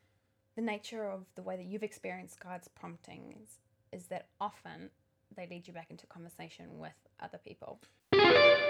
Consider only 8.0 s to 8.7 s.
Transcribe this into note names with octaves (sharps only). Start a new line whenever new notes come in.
G4
G#4
F4
B4
D5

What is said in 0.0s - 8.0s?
the nature of the way that you've experienced God's promptings is that often they lead you back into conversation with other people.